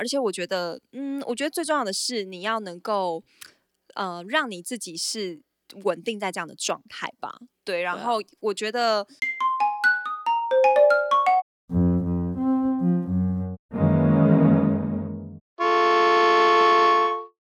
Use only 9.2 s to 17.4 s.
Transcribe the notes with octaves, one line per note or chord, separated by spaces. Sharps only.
C7
C6
G#5
F#6
D#6
A#5
C5
G#5
D5
F6
C#6
F#5
F2
F2
C4
F3
F#2
F#2 D#3 E3 G#3 A#3 C#4
F4 A4 C#6